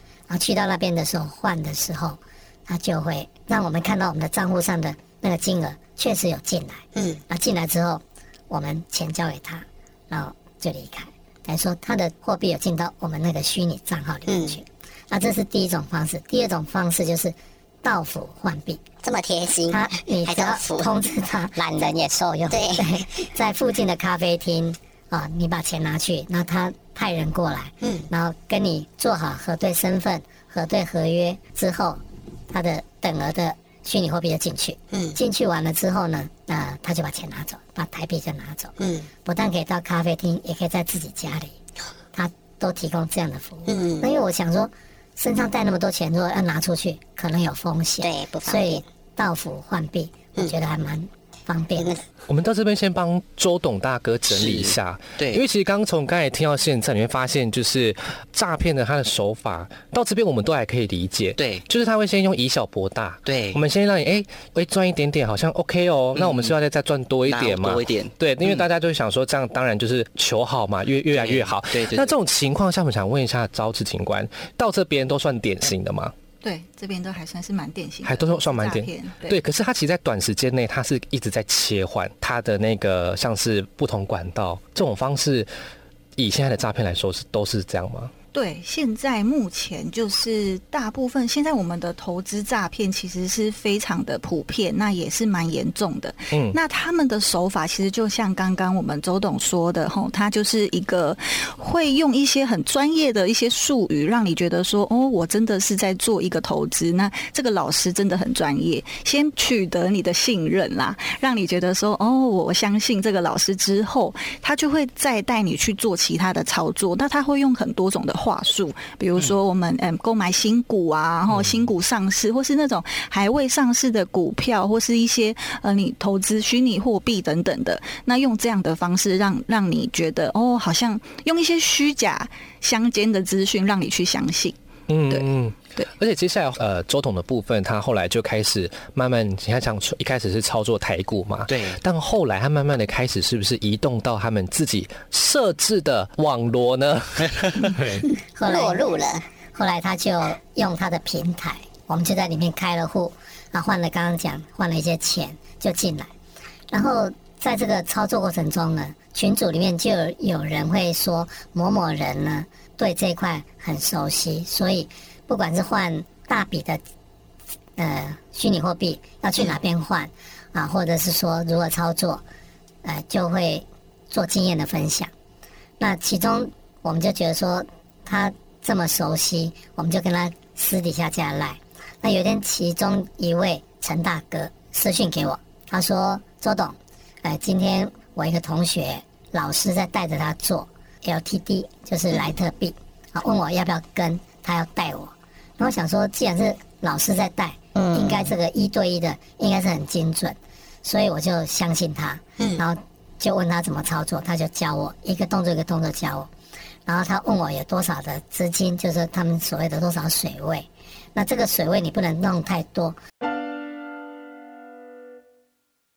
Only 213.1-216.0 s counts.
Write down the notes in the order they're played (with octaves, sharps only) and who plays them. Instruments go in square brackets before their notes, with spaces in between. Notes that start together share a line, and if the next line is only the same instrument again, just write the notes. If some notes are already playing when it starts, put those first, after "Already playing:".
[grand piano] B3 D4 F5 A5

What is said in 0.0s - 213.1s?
然后去到那边的时候换的时候，他就会让我们看到我们的账户上的那个金额确实有进来，嗯，那进来之后，我们钱交给他，然后就离开，等于说他的货币有进到我们那个虚拟账号里面去。那这是第一种方式，第二种方式就是到府患病。这么贴心，他你只要还叫付，通知他，懒人也受用，对，在附近的咖啡厅啊，你把钱拿去，那他派人过来，嗯，然后跟你做好核对身份、核对合约之后，他的等额的虚拟货币就进去，嗯。进去完了之后呢，那他就把钱拿走，把台币就拿走，嗯。不但可以到咖啡厅，也可以在自己家里，他都提供这样的服务。嗯。那因为我想说，身上带那么多钱，如果要拿出去，可能有风险，对不方所以到府换币，我觉得还蛮方便。的。我们到这边先帮周董大哥整理一下，对。因为其实刚从刚才听到现在，你会发现就是诈骗的他的手法，到这边我们都还可以理解，对。就是他会先用以小博大，对。我们先让你哎哎赚一点点，好像 OK 哦，那我们是要再再赚多一点嘛，多一点。对，因为大家就会想说这样当然就是求好嘛，越越来越好，对对对。那这种情况下，我们想问一下招致警官，到这边都算典型的吗？对，这边都还算是蛮典型的，还都是算蛮典型对对，可是它其实，在短时间内，它是一直在切换它的那个像是不同管道这种方式，以现在的诈骗来说是都是这样吗？对，现在目前就是大部分现在我们的投资诈骗其实是非常的普遍，那也是蛮严重的。嗯，那他们的手法其实就像刚刚我们周董说的，吼，他就是一个会用一些很专业的一些术语，让你觉得说，哦，我真的是在做一个投资。那这个老师真的很专业，先取得你的信任啦，让你觉得说，哦，我相信这个老师之后，他就会再带你去做其他的操作。那他会用很多种的话术，比如说我们嗯。购买新股啊，然后新股上市，或是那种还未上市的股票，或是一些呃你投资虚拟货币等等的，那用这样的方式让让你觉得哦，好像用一些虚假相间的资讯让你去相信。对嗯嗯，对。而且接下来呃，周董的部分，他后来就开始慢慢，你看像一开始是操作台股嘛，对但后来他慢慢的开始是不是移动到他们自己设置的网罗呢？后来落入了。后来他就用他的平台，我们就在里面开了户，然后换了刚刚讲换了一些钱就进来，然后在这个操作过程中呢，群组里面就有有人会说某某人呢对这一块很熟悉，所以不管是换大笔的呃虚拟货币要去哪边换啊，或者是说如何操作，呃就会做经验的分享。那其中我们就觉得说他这么熟悉，我们就跟他私底下加赖。那有一天，其中一位陈大哥私讯给我，他说：“周董，呃，今天我一个同学老师在带着他做 LTD，就是莱特币，啊，问我要不要跟，他要带我。然后想说，既然是老师在带，嗯应该这个一对一的应该是很精准，所以我就相信他，嗯然后就问他怎么操作，他就教我一个动作一个动作教我。然后他问我有多少的资金，就是他们所谓的多少水位。那这个水位你不能弄太多，